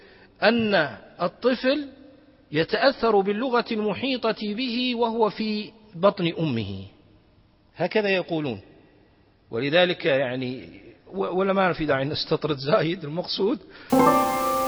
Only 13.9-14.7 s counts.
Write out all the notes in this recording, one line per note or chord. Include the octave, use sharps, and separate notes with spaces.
C4
C5
D5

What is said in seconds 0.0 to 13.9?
أن الطفل يتأثر باللغة المحيطة به وهو في بطن أمه. هكذا يقولون. ولذلك يعني ولا ما في داعي نستطرد زايد المقصود.